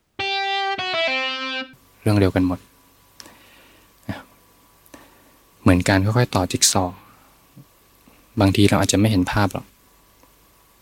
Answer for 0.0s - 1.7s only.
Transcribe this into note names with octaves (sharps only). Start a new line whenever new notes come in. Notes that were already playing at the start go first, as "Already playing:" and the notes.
G4
F#4
E4
C4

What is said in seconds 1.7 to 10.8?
เรื่องเดียวกันหมดเหมือนการค่อยๆต่อจิ๊กซอว์บางทีเราอาจจะไม่เห็นภาพหรอก